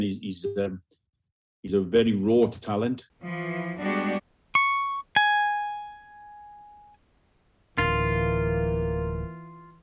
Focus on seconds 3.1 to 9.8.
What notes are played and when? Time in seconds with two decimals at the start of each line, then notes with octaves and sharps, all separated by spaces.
3.21 E3 F3
3.79 G3 G#3 B3 D4 F#4 G4
4.55 C#6
5.16 G#5
7.78 D1 E3 A#3 D4 F4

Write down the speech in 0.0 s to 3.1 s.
He's he's, um, he's a very raw talent.